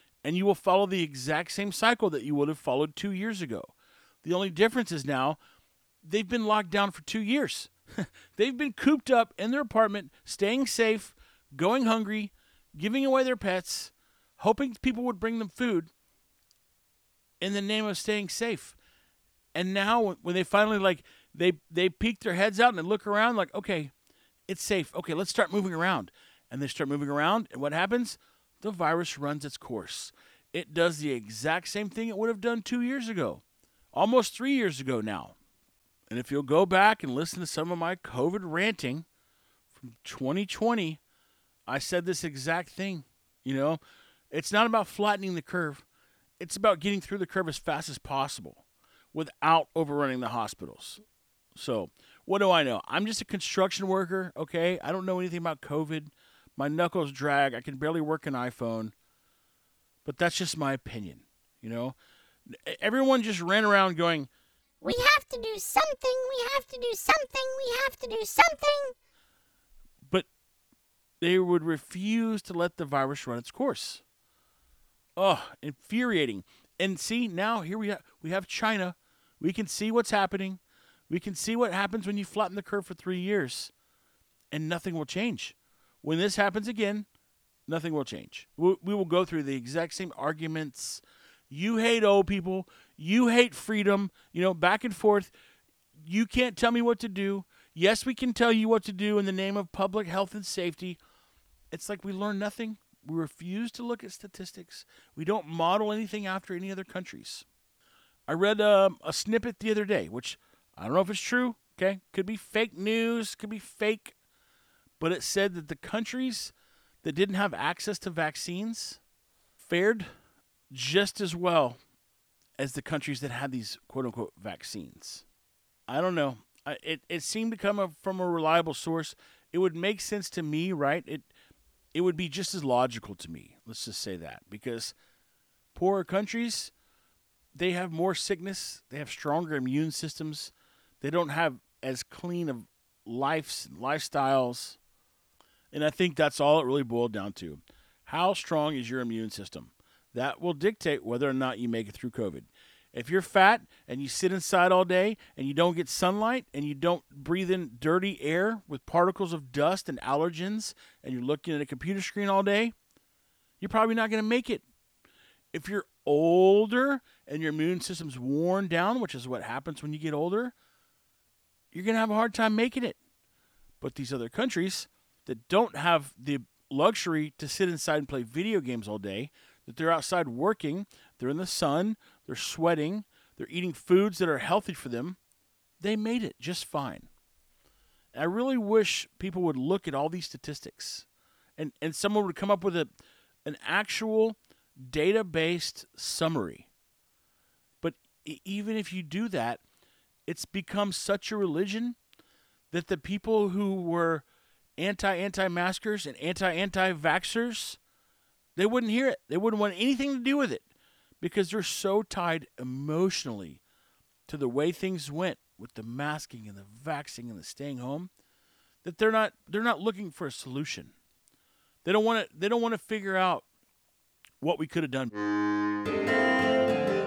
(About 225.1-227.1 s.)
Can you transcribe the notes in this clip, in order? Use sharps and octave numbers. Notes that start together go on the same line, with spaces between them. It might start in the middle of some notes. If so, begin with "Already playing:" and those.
G#2
C3 G#3 D4 A4
A#3 C4 E4 A4
F3 A3
D3 G#4
G3 G#3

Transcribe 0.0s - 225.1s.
And you will follow the exact same cycle that you would have followed two years ago. The only difference is now they've been locked down for two years. they've been cooped up in their apartment, staying safe, going hungry, giving away their pets, hoping people would bring them food in the name of staying safe. And now when they finally like they they peek their heads out and they look around like, okay, it's safe. Okay, let's start moving around. And they start moving around, and what happens? The virus runs its course. It does the exact same thing it would have done two years ago, almost three years ago now. And if you'll go back and listen to some of my COVID ranting from 2020, I said this exact thing. You know, it's not about flattening the curve, it's about getting through the curve as fast as possible without overrunning the hospitals. So, what do I know? I'm just a construction worker, okay? I don't know anything about COVID. My knuckles drag. I can barely work an iPhone. But that's just my opinion, you know? Everyone just ran around going, We have to do something. We have to do something. We have to do something. but they would refuse to let the virus run its course. Oh, infuriating. And see, now here we have we have China. We can see what's happening. We can see what happens when you flatten the curve for 3 years and nothing will change. When this happens again, nothing will change. We, we will go through the exact same arguments. You hate old people. You hate freedom. You know, back and forth. You can't tell me what to do. Yes, we can tell you what to do in the name of public health and safety. It's like we learn nothing. We refuse to look at statistics. We don't model anything after any other countries. I read um, a snippet the other day, which I don't know if it's true. Okay, could be fake news, could be fake, but it said that the countries that didn't have access to vaccines fared just as well as the countries that had these quote unquote vaccines. I don't know. I, it it seemed to come from a reliable source. It would make sense to me, right? It it would be just as logical to me. Let's just say that because poorer countries they have more sickness, they have stronger immune systems, they don't have as clean of lives lifestyles. And I think that's all it really boiled down to. How strong is your immune system? That will dictate whether or not you make it through COVID. If you're fat and you sit inside all day and you don't get sunlight and you don't breathe in dirty air with particles of dust and allergens and you're looking at a computer screen all day, you're probably not going to make it. If you're older and your immune system's worn down, which is what happens when you get older, you're going to have a hard time making it. But these other countries that don't have the luxury to sit inside and play video games all day, that they're outside working, they're in the sun, they're sweating, they're eating foods that are healthy for them, they made it just fine. I really wish people would look at all these statistics and, and someone would come up with a an actual data based summary. But even if you do that, it's become such a religion that the people who were anti anti maskers and anti anti vaxxers, they wouldn't hear it. They wouldn't want anything to do with it because they're so tied emotionally to the way things went with the masking and the vaxing and the staying home that they're not they're not looking for a solution. They don't want to they don't want to figure out what we could have done